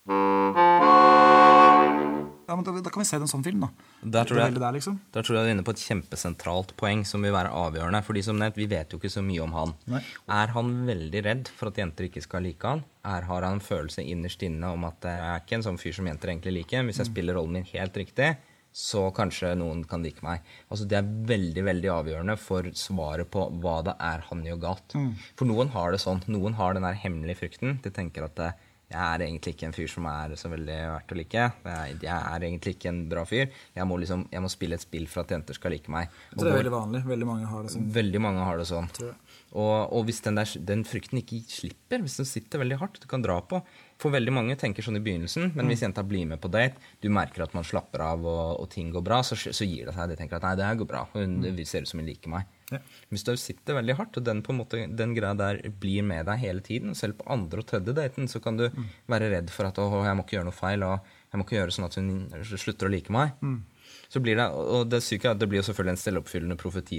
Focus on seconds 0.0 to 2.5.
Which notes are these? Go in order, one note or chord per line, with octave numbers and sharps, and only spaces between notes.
G2
F3
D2 F#4 C5